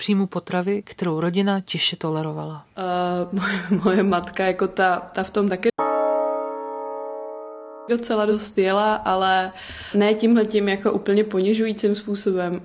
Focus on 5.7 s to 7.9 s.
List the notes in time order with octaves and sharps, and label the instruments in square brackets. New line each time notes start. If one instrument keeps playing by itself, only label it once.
[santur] C#4 D#4 A4 C#5